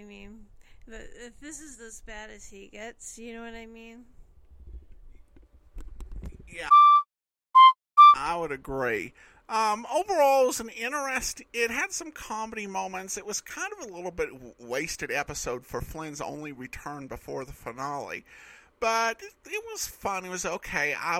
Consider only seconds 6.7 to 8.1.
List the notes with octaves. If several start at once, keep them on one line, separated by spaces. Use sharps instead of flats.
D6
C6
D6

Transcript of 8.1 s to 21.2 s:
I would agree. Um, overall, it was an interesting. It had some comedy moments. It was kind of a little bit wasted episode for Flynn's only return before the finale, but it, it was fun. It was okay. I